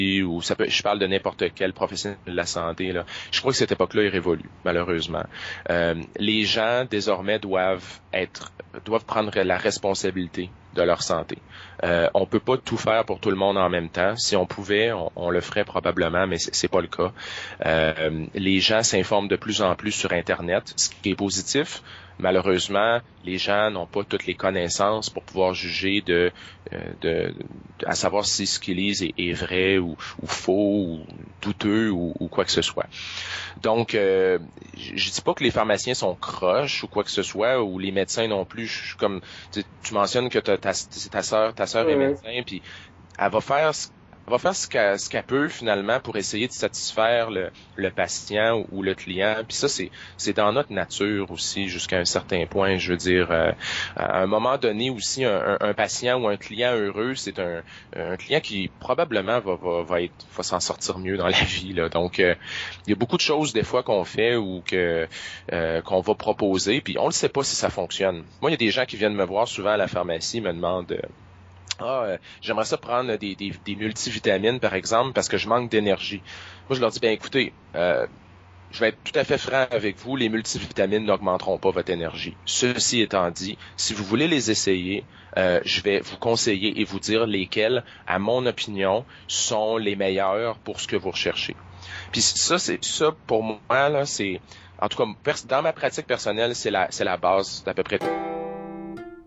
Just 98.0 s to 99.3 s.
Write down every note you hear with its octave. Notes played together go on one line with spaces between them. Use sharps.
E3 G3 E4 F4 G4 B4
F4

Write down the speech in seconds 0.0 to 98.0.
ou ça peut, je parle de n'importe quel professionnel de la santé, là, je crois que cette époque-là est révolue, malheureusement. Euh, les gens désormais doivent être, doivent prendre la responsabilité de leur santé. Euh, on peut pas tout faire pour tout le monde en même temps. Si on pouvait, on, le ferait probablement, mais c'est pas le cas. Euh, les gens s'informent de plus en plus sur Internet, ce qui est positif, malheureusement, les gens n'ont pas toutes les connaissances pour pouvoir juger de, euh, de, à savoir si ce qu'ils lisent est, vrai ou, faux ou douteux ou, quoi que ce soit. Donc, euh, je dis pas que les pharmaciens sont croches ou quoi que ce soit ou les médecins non plus. comme tu, mentionnes que ta, ta, ta soeur, ta soeur est médecin, puis elle va faire ce va faire ce qu'elle peut finalement pour essayer de satisfaire le, le patient ou, le client. Puis ça, c'est dans notre nature aussi jusqu'à un certain point. Je veux dire, euh, à un moment donné aussi, un, un, patient ou un client heureux, c'est un, un client qui probablement va, va, va être va s'en sortir mieux dans la vie. Là. Donc, euh, il y a beaucoup de choses des fois qu'on fait ou que euh, qu'on va proposer, puis on ne sait pas si ça fonctionne. Moi, il y a des gens qui viennent me voir souvent à la pharmacie, me demandent ah, euh, j'aimerais ça prendre des, des, des, multivitamines, par exemple, parce que je manque d'énergie. Moi, je leur dis, ben écoutez, euh, je vais être tout à fait franc avec vous, les multivitamines n'augmenteront pas votre énergie. Ceci étant dit, si vous voulez les essayer, euh, je vais vous conseiller et vous dire lesquelles, à mon opinion, sont les meilleures pour ce que vous recherchez. Puis ça, c'est ça pour moi là, c'est en tout cas, dans ma pratique personnelle, c'est la, c'est la base d'à peu près